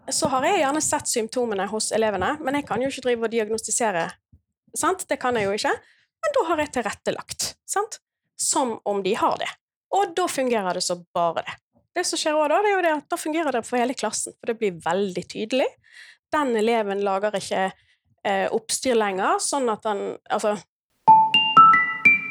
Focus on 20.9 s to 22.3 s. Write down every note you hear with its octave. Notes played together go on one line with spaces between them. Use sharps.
A5
F7
E6
B6
D7